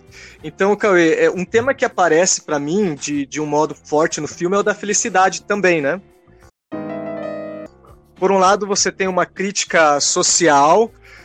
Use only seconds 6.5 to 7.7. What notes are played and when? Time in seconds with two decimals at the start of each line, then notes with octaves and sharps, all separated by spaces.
6.72 G2 D#3 G#3 B3 D#5
6.89 E5
7.06 E5
7.17 D5
7.23 D#5